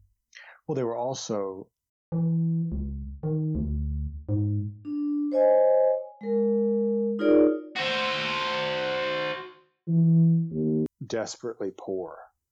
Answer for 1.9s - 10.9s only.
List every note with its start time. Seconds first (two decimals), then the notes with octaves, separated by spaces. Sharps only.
2.12 E3
2.72 C#2
3.23 D#3
3.55 D2
4.29 G#2
4.85 D4
5.32 C5 C#5 D#5 G#5
6.21 G#3 A#4
7.19 D#4 F4 G#4 A#4 C#5 D5
7.76 F#4 C5
9.88 E3
10.50 D#2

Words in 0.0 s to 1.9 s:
Well, they were also